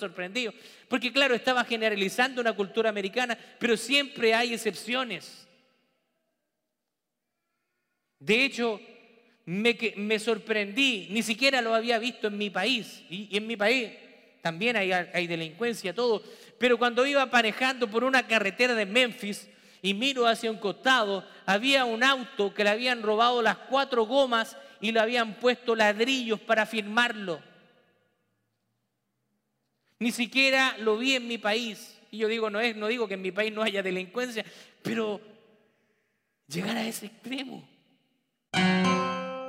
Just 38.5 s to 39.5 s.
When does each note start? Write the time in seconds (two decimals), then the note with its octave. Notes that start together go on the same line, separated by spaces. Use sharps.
38.54 F#3 F#5 G5
38.84 C4